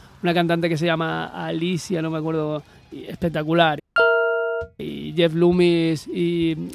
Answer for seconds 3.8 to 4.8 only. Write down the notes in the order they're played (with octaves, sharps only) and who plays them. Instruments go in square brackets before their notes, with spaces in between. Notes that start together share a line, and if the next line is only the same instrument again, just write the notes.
[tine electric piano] A#4 E5 F6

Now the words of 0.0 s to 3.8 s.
una cantante que se llama Alicia, no me acuerdo, espectacular.